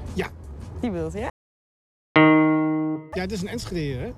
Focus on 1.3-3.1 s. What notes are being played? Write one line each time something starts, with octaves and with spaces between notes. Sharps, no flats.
D#3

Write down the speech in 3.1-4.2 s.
Ja, het is een Enschede, hè?